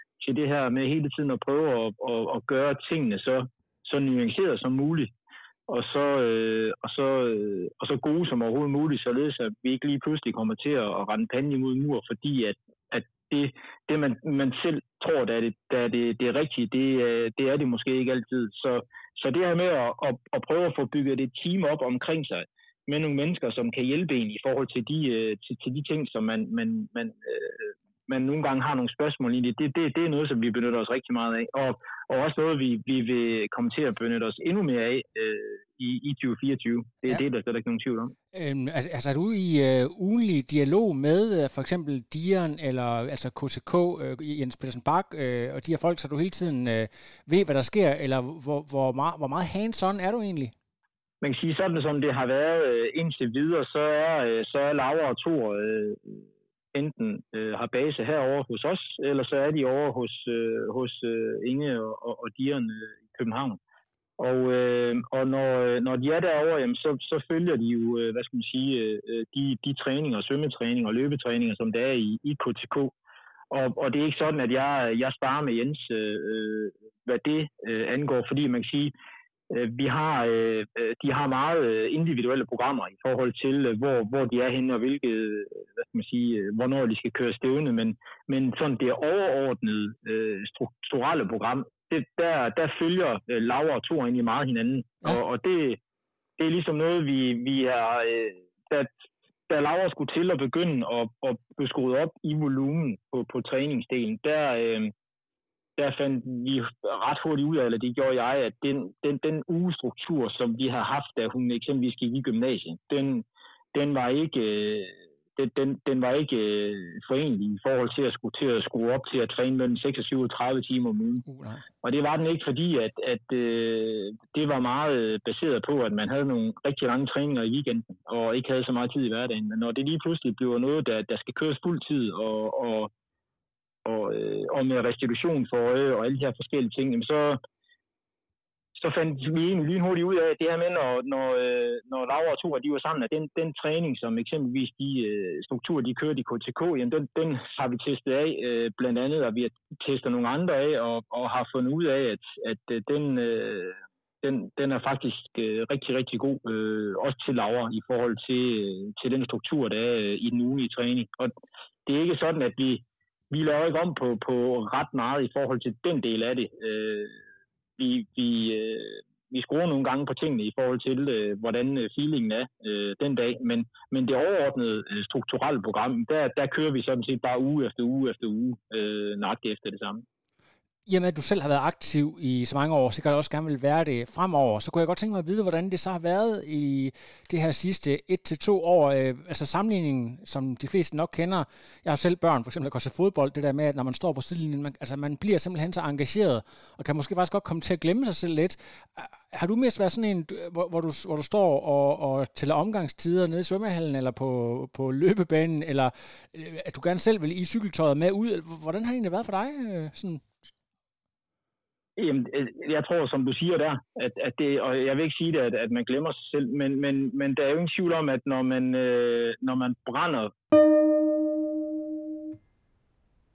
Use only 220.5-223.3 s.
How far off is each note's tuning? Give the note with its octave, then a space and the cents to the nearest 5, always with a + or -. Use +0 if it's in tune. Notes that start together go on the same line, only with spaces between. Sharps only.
D#4 +0 D#5 -45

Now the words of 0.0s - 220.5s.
til det her med hele tiden at prøve at, at, at gøre tingene så, så nuanceret som muligt. Og så, øh, og, så, øh, og så gode som overhovedet muligt, således at vi ikke lige pludselig kommer til at, at rende panden imod mur, fordi at, at det, det man, man selv tror, der er, det, der er det, det er rigtige, det, det er det måske ikke altid. Så, så det her med at, at, at prøve at få bygget et team op omkring sig, med nogle mennesker, som kan hjælpe en i forhold til de, øh, til, til de ting, som man, man, man, øh, man nogle gange har nogle spørgsmål i det. Det, det, det er noget, som vi benytter os rigtig meget af. Og, og også noget, vi, vi vil komme til at benytte os endnu mere af øh, i, i 2024. Det er ja. det, der er ikke nogen tvivl om. Øhm, altså, altså er du i øh, ugenlig dialog med øh, for eksempel Dieren eller altså KCK, øh, Jens Petersen Bak øh, og de her folk, så du hele tiden øh, ved, hvad der sker, eller hvor, hvor, meget, hvor meget hands-on er du egentlig? man kan sige, sådan som det har været øh, indtil videre, så er, øh, så er Laura og Thor øh, enten øh, har base herover hos os, eller så er de over hos, øh, hos øh, Inge og, og, og Dieren øh, i København. Og, øh, og når, øh, når de er derovre, jamen, så, så følger de jo, øh, hvad skal man sige, øh, de, de træninger, svømmetræninger og løbetræninger, som der er i, i KTK. Og, og det er ikke sådan, at jeg, jeg sparer med Jens, øh, øh hvad det øh, angår, fordi man kan sige, vi har, øh, øh, de har meget individuelle programmer i forhold til, hvor, hvor de er henne og hvilket, hvad skal man sige, hvornår de skal køre stævne, men, men sådan det overordnede strukturelle program, det, der, der følger Laura og Thor egentlig meget hinanden. Ja. Og, og det, det er ligesom noget, vi, vi er, da, da Laura skulle til at begynde at, at blive op i volumen på, på træningsdelen, der, der fandt vi ret hurtigt ud af, eller det gjorde jeg, at den, den, den ugestruktur, som vi har haft, da hun eksempelvis gik i gymnasiet, den, den var ikke, øh, den, den, den var ikke øh, forenlig i forhold til at skulle til at skrue op til at træne mellem 26 og 30 timer om ugen. Uh, og det var den ikke, fordi at, at øh, det var meget baseret på, at man havde nogle rigtig lange træninger i weekenden, og ikke havde så meget tid i hverdagen. Men når det lige pludselig bliver noget, der, der skal køres fuld tid, og, og, og, øh, og med restitution for øje, og alle de her forskellige ting, jamen så, så fandt vi egentlig lynhurtigt ud af, at det her med, når, når, øh, når Laura og Tora, de var sammen, at den, den træning, som eksempelvis de øh, strukturer, de kørte i KTK, jamen den, den har vi testet af, øh, blandt andet, og vi har testet nogle andre af, og, og har fundet ud af, at, at øh, den, øh, den, den er faktisk øh, rigtig, rigtig god, øh, også til Laura, i forhold til, øh, til den struktur, der er øh, i den ugenlige træning. Og det er ikke sådan, at vi, vi laver ikke om på, på ret meget i forhold til den del af det. Øh, vi, vi, øh, vi skruer nogle gange på tingene i forhold til, øh, hvordan øh, feelingen er øh, den dag, men, men det overordnede øh, strukturelle program, der, der kører vi sådan set bare uge efter uge efter uge øh, nøjagtigt efter det samme i og med, at du selv har været aktiv i så mange år, så kan du også gerne vil være det fremover, så kunne jeg godt tænke mig at vide, hvordan det så har været i det her sidste 1-2 år. Øh, altså sammenligningen, som de fleste nok kender. Jeg har selv børn, for eksempel, der går til fodbold, det der med, at når man står på sidelinjen, man, altså man bliver simpelthen så engageret, og kan måske faktisk godt komme til at glemme sig selv lidt. Har du mest været sådan en, hvor, hvor, du, hvor du står og, og tæller omgangstider nede i svømmehallen, eller på, på løbebanen, eller øh, at du gerne selv vil i cykeltøjet med ud? Hvordan har det egentlig været for dig? Øh, sådan Jamen, øh, jeg tror, som du siger der, at, at det, og jeg vil ikke sige det, at, at man glemmer sig selv, men, men, men der er jo ingen tvivl om, at når man, øh, når man brænder